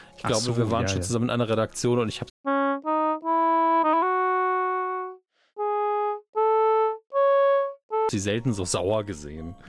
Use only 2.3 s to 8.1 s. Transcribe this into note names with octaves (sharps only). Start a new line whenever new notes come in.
C#4
D#4
E4
D#4
E4
F#4
G#4
A4
C#5
A4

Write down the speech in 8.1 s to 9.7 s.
sie selten so sauer gesehen.